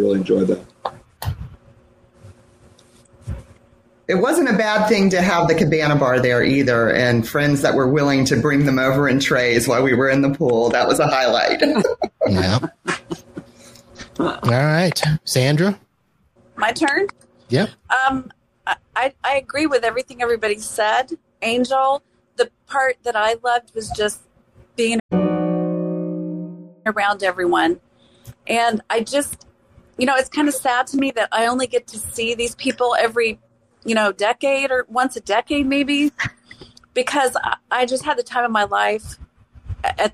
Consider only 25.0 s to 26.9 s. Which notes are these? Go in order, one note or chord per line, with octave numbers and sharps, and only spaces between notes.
F3 F#3 D#4 F#4 C5 D5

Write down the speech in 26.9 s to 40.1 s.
around everyone. And I just, you know, it's kind of sad to me that I only get to see these people every, you know, decade or once a decade maybe, because I, just had the time of my life at